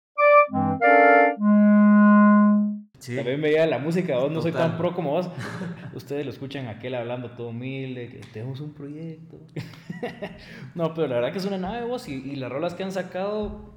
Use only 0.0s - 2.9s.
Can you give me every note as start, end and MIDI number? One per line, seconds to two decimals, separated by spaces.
0.18 0.40 74
0.18 0.40 86
0.50 0.72 43
0.50 0.72 52
0.50 0.72 56
0.50 0.72 60
0.81 1.28 61
0.81 1.28 62
0.81 1.28 69
0.81 1.28 70
0.81 1.28 74
0.81 1.28 77
1.39 2.79 56